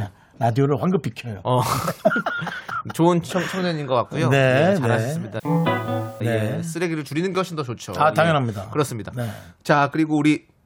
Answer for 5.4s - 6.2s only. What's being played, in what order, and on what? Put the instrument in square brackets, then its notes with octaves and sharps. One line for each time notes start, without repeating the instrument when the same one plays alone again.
[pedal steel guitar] D3 [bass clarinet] E3
[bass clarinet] A2 [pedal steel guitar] F#3 B3 E4 B4
[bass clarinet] A2 [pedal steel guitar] B3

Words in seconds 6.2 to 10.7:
네, 네. 예. 쓰레기를 줄이는 게 훨씬 더 좋죠. 아, 예. 당연합니다. 그렇습니다. 네. 자, 그리고 우리